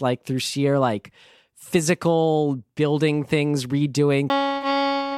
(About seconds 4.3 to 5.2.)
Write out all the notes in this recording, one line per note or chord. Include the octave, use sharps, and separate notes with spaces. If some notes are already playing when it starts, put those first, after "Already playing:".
Already playing: C#4
C#4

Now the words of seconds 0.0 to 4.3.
like through sheer like physical building things redoing